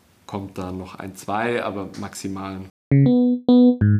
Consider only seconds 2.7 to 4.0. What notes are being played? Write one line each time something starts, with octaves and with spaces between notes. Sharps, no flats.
C#3
B3
B3
G#2